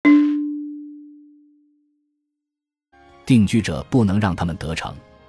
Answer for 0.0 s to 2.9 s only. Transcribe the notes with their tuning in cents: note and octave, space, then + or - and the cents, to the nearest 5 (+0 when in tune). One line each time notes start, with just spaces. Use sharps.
D4 +5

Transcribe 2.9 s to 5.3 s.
定居者不能让他们得逞。